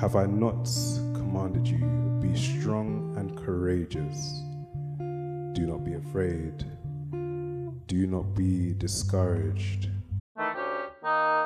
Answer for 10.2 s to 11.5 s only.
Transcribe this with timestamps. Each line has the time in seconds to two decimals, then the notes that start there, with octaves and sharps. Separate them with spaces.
10.37 D#3 E3 A3
10.54 D2 C#4 G4
11.03 D#3 A#3 D#4